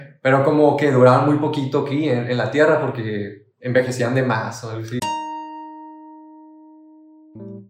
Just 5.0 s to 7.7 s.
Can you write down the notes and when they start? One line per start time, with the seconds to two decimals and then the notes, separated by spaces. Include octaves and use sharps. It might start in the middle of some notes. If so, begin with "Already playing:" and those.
5.02 D#4 A#5
7.35 A2 G3